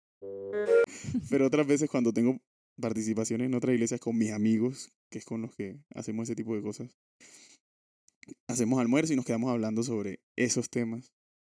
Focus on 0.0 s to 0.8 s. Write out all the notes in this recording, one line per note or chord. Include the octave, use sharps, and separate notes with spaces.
G2
G#3
F#3 A#4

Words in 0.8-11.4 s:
pero otras veces cuando tengo participaciones en otras iglesias con mis amigos, que es con los que hacemos ese tipo de cosas, hacemos almuerzo y nos quedamos hablando sobre esos temas.